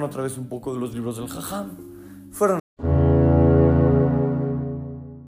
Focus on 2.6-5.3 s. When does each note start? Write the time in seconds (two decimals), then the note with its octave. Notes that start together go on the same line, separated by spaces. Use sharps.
2.80 E2 C#3